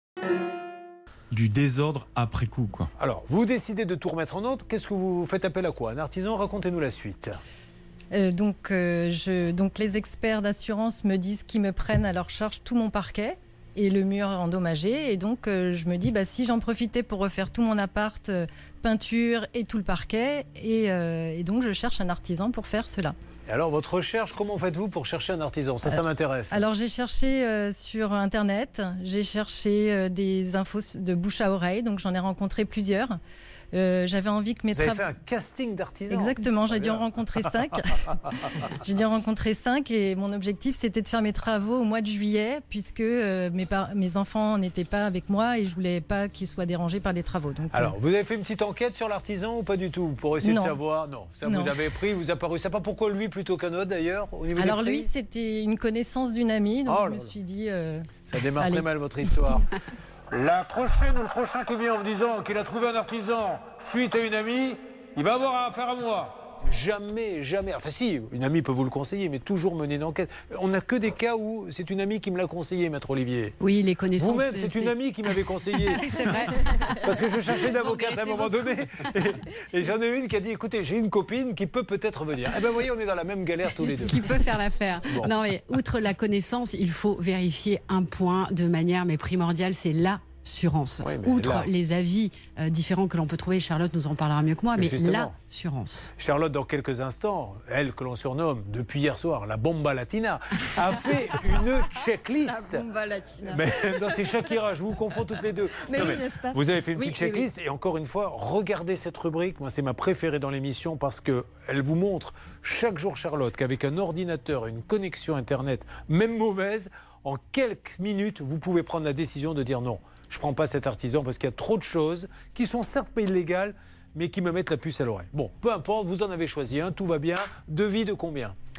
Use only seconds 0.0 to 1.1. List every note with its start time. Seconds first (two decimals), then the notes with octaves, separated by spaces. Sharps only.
0.17 F#4
0.23 F#3
0.29 F4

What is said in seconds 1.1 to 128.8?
du désordre après coup. Quoi. Alors, vous décidez de tout remettre en ordre. Qu'est-ce que vous faites appel à quoi? Un artisan Racontez-nous la suite. Euh, donc, euh, je, donc les experts d'assurance me disent qu'ils me prennent à leur charge tout mon parquet et le mur endommagé. Et donc euh, je me dis, bah, si j'en profitais pour refaire tout mon appart, euh, peinture et tout le parquet, et, euh, et donc je cherche un artisan pour faire cela. Et alors, votre recherche, comment faites-vous pour chercher un artisan? Ça, ça m'intéresse. Alors j'ai cherché sur Internet, j'ai cherché des infos de bouche à oreille, donc j'en ai rencontré plusieurs. Euh, J'avais envie que mes Vous avez travaux... fait un casting d'artisans Exactement, j'ai dû en rencontrer cinq. j'ai dû en rencontrer cinq et mon objectif c'était de faire mes travaux au mois de juillet puisque euh, mes, par- mes enfants n'étaient pas avec moi et je voulais pas qu'ils soient dérangés par les travaux. Donc, euh, Alors, vous avez fait une petite enquête sur l'artisan ou pas du tout Pour essayer Non. de savoir? Non, ça Non. vous avez pris, vous a paru. Ça pas pourquoi lui plutôt qu'un autre d'ailleurs au niveau des Alors lui c'était une connaissance d'une amie, donc Oh je me suis dit... euh, Ça démarre allez. très mal votre histoire. La prochaine ou le prochain qui vient en vous disant qu'il a trouvé un artisan suite à une amie, il va avoir affaire à moi. Jamais, jamais. Enfin si, une amie peut vous le conseiller, mais toujours mener une enquête. On n'a que des cas où c'est une amie qui me l'a conseillé, maître Olivier. Oui, les connaissances. Vous-même, c'est une amie qui m'avait conseillé. c'est vrai. Parce que je cherchais une avocate à un moment donné. Et, et j'en ai une qui a dit écoutez, j'ai une copine qui peut peut-être venir. Eh ben, vous voyez, on est dans la même galère tous les deux. qui peut faire l'affaire. Bon. Non, mais outre la connaissance, il faut vérifier un point de manière mais primordiale, c'est l'assurance. outre là- les avis euh, différents que l'on peut trouver, Charlotte nous en parlera mieux que moi, mais l'assurance. Charlotte, dans quelques instants, elle que l'on surnomme depuis hier soir la bomba latina, a fait une checklist. bomba latina. Mais non, c'est Shakira, je vous confonds toutes les deux. Mais Non, oui, pas vous avez fait une Oui, petite checklist et encore une fois, regardez cette rubrique. Moi, c'est ma préférée dans l'émission parce que elle vous montre chaque jour, Charlotte, qu'avec un ordinateur, une connexion Internet, même mauvaise, en quelques minutes, vous pouvez prendre la décision de dire non. Je ne prends pas cet artisan parce qu'il y a trop de choses qui sont certes pas illégales, mais qui me mettent la puce à l'oreille. Bon, peu importe, vous en avez choisi un, tout va bien. Devis de combien?